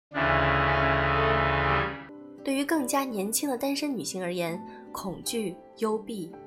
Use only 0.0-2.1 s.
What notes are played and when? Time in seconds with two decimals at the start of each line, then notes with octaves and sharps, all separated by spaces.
0.13 D2 C#3 E3 D4
0.64 C#4
1.15 A3
1.67 G3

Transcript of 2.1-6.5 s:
对于更加年轻的单身女性而言，恐惧、幽闭、